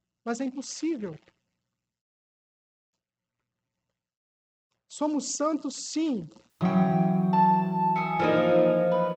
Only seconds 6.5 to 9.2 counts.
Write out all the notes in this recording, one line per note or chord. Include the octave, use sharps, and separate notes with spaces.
E3 F#3 C#4 G5 D#6
A5
E5 G#5 D#6 C#7
F3 A#3 D#4 E4 D5 D#5
B4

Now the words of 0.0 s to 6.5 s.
mas é impossível. Somos santos sim